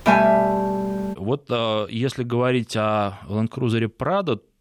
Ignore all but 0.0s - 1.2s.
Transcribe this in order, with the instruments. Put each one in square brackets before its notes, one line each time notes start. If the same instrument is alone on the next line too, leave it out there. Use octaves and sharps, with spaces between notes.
[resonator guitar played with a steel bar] B2 E5 G#5 [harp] G3 A3 G4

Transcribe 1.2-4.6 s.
Вот э, если говорить о Land Cruiser Prado,